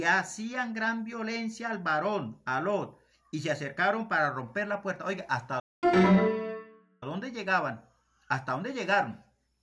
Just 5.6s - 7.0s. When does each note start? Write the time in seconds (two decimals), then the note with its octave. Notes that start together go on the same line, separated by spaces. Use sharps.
5.83 F4
5.93 F#3
6.04 G3
6.14 A3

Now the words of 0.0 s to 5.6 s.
hacían gran violencia al varón, a Lot, y se acercaron para romper la puerta. Oiga, ¿hasta